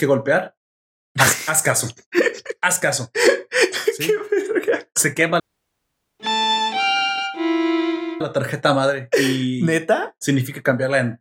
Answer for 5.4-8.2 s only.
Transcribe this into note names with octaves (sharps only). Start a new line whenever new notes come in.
A3 A5
G5 F6
E4 F4